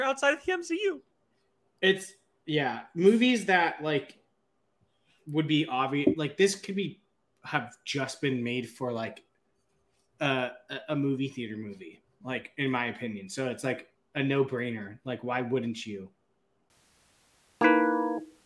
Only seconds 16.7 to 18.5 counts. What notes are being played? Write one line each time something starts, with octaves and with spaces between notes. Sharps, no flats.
A#3 D#4 E4 B4 G#6